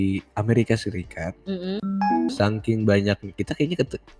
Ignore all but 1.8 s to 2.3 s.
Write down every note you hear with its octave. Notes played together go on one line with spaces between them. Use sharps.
G3
G#5
B3 E4